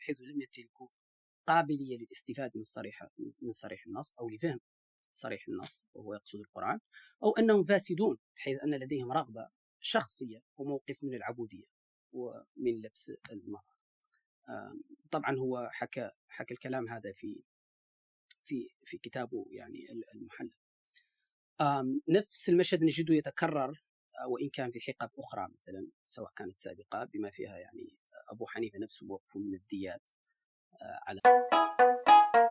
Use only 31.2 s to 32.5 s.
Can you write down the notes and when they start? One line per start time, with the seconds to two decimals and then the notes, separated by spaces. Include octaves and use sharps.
31.25 B3
31.52 E4 G#4
31.79 B3
32.06 E4 G#4
32.34 A#3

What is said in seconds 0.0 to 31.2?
بحيث لم يمتلكوا قابلية للاستفادة من صريح من صريح النص أو لفهم. صريح النص وهو يقصد القرآن أو أنهم فاسدون بحيث أن لديهم رغبة شخصية وموقف من العبودية ومن لبس المرأة. طبعا هو حكى حكى الكلام هذا في في في كتابه يعني المحلل. نفس المشهد نجده يتكرر آه، وإن كان في حقب أخرى مثلا سواء كانت سابقة بما فيها يعني أبو حنيفة نفسه موقفه من الديات. على